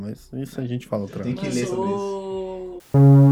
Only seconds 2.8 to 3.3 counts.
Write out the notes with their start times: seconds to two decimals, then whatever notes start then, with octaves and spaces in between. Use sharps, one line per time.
2.94 C#3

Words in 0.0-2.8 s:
Mas isso a gente fala outra Tem vez. que ler sobre o...